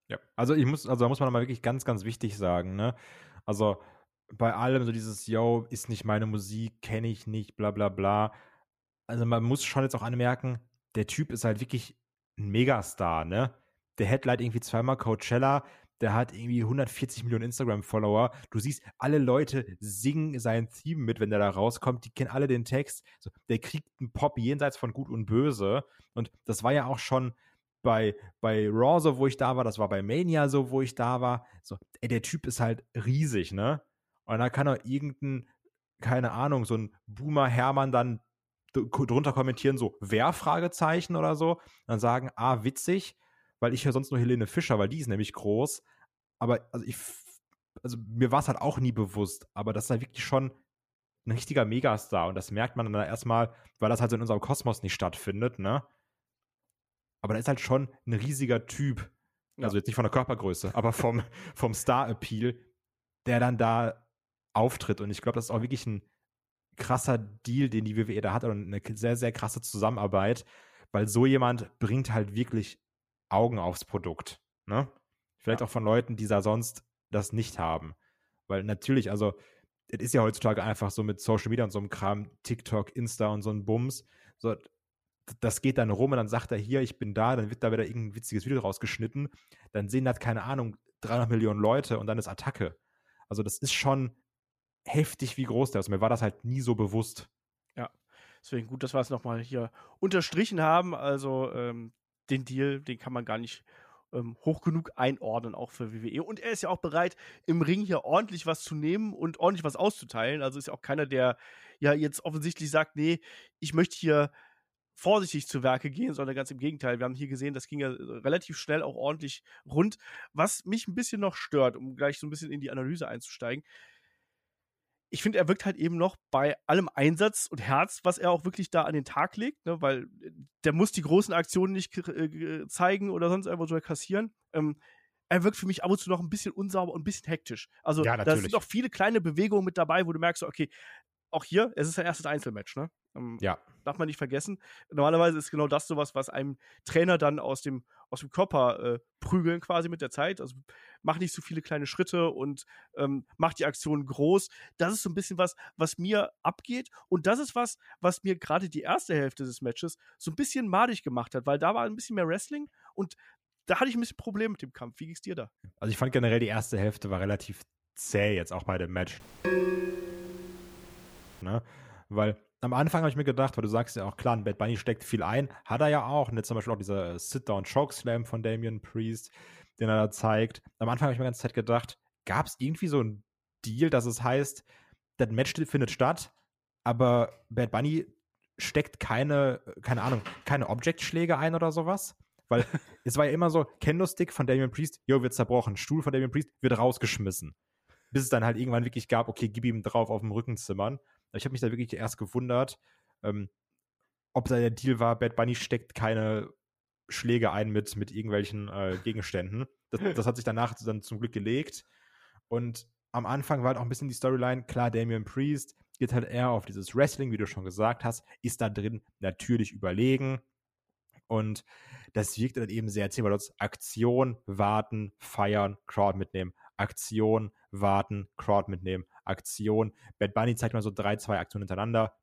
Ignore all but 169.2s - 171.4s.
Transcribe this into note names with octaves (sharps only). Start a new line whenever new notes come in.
F#3 F4 F#4 C5 G#6 D#7